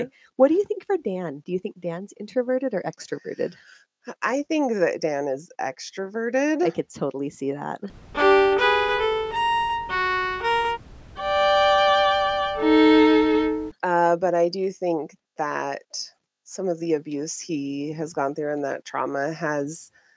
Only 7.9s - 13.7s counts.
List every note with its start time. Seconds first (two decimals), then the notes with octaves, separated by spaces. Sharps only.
8.15 D4 G4
8.58 G#4 B4
8.99 A4
9.33 A#5
9.90 F#4
10.42 A#4
11.21 D5 G5
12.58 D#4 A4